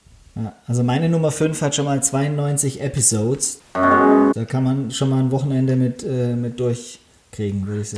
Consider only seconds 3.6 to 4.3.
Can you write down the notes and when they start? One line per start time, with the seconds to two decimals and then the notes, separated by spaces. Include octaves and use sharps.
3.75 F#2
3.83 B2
3.91 G#3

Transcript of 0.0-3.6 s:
Also meine Nummer 5 hat schon mal 92 Episodes.